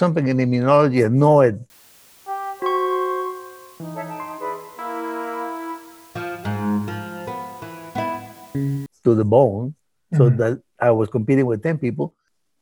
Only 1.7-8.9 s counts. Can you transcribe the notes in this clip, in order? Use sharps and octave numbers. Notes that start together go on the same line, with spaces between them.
G4
F#4 C5 C#6
E3 D#4
A4 C#5 E5
G5 A5
C6
E4 G#4 B4 D5
A#3 E4
F3
G#2
F3
B3
E3
B3 E4
C#3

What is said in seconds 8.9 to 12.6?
to the bone, mm-hmm. so that I was competing with 10 people,